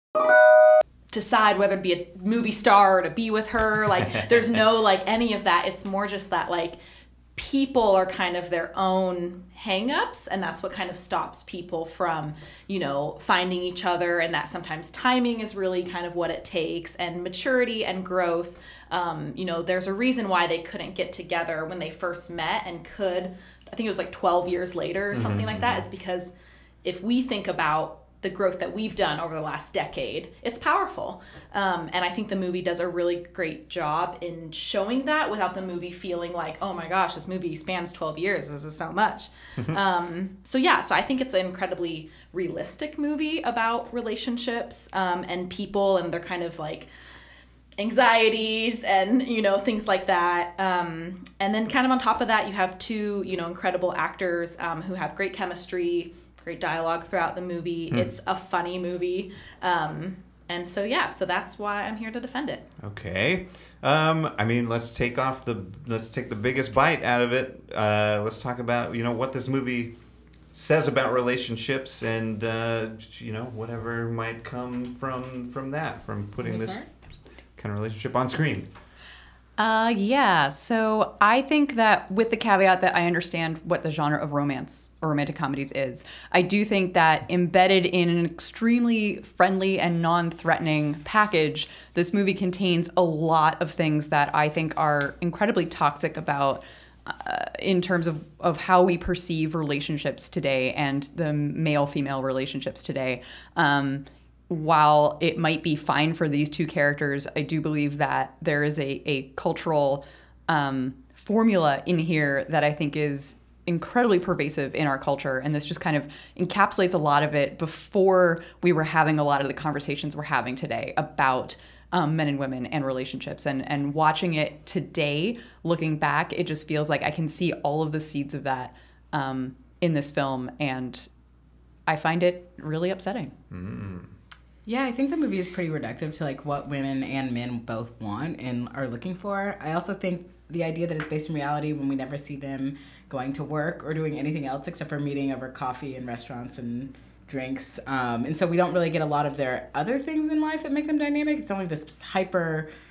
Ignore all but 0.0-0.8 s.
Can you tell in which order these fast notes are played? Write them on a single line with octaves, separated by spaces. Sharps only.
D#5 D6 B5 F#5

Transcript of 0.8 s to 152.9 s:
decide whether to be a movie star or to be with her. Like, there's no like any of that. It's more just that like people are kind of their own hangups, and that's what kind of stops people from, you know, finding each other. And that sometimes timing is really kind of what it takes, and maturity and growth. Um, you know, there's a reason why they couldn't get together when they first met and could. I think it was like 12 years later or something like that. Is because if we think about the growth that we've done over the last decade, it's powerful. Um, and I think the movie does a really great job in showing that without the movie feeling like, oh my gosh, this movie spans 12 years. This is so much. um, so, yeah, so I think it's an incredibly realistic movie about relationships um, and people and their kind of like anxieties and you know things like that um, and then kind of on top of that you have two you know incredible actors um, who have great chemistry great dialogue throughout the movie it's a funny movie um, and so yeah, so that's why I'm here to defend it. Okay. Um, I mean, let's take off the let's take the biggest bite out of it. Uh, let's talk about you know what this movie says about relationships and uh, you know whatever might come from from that from putting this kind of relationship on screen. Uh, yeah. So I think that with the caveat that I understand what the genre of romance or romantic comedies is, I do think that embedded in an extremely friendly and non-threatening package, this movie contains a lot of things that I think are incredibly toxic about uh, in terms of, of how we perceive relationships today and the male female relationships today. Um, while it might be fine for these two characters, I do believe that there is a, a cultural um, formula in here that I think is incredibly pervasive in our culture. And this just kind of encapsulates a lot of it before we were having a lot of the conversations we're having today about um, men and women and relationships. And, and watching it today, looking back, it just feels like I can see all of the seeds of that um, in this film. And I find it really upsetting. Yeah, I think the movie is pretty reductive to like what women and men both want and are looking for. I also think the idea that it's based in reality when we never see them going to work or doing anything else except for meeting over coffee in restaurants and drinks. Um, and so we don't really get a lot of their other things in life that make them dynamic. It's only this hyper,